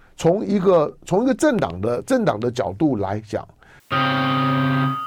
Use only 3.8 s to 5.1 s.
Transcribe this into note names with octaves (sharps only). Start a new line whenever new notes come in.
C#3 C4 D#6 F6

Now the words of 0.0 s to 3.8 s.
从一个从一个政党的政党的角度来讲，